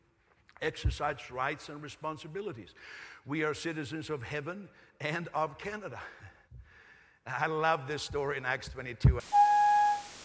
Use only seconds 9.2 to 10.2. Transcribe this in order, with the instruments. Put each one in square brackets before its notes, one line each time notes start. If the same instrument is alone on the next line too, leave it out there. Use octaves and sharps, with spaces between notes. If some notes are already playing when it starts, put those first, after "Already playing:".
[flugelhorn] G#5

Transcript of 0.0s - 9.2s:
exercise rights and responsibilities. We are citizens of heaven and of Canada. I love this story in Acts 22.